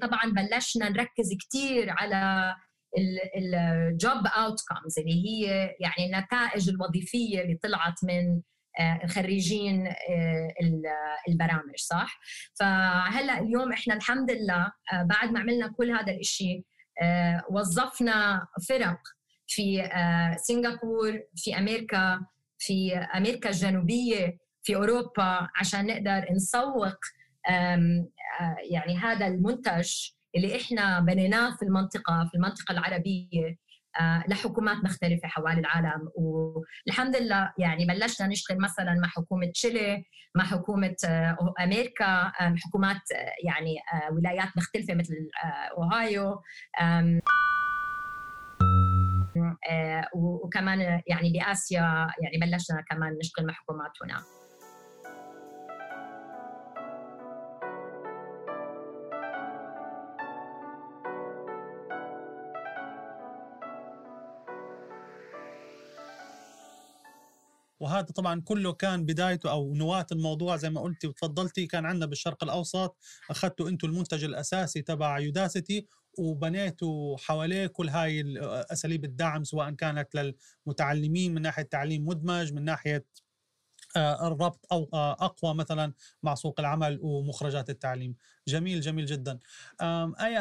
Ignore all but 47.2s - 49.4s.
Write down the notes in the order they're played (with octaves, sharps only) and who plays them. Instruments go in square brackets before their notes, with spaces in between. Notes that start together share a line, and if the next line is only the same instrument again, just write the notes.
[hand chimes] D6 F#6
[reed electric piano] F#2 [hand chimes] E6